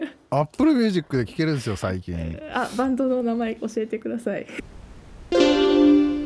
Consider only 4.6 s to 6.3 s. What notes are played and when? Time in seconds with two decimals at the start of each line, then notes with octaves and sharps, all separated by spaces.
5.32 F4
5.35 C5
5.37 G4
5.40 D4